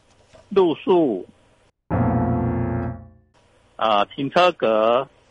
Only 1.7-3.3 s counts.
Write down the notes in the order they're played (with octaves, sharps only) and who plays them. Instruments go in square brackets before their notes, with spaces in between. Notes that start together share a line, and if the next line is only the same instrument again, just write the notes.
[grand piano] B1 F2 A#2 A3 B3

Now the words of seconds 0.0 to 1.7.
路树，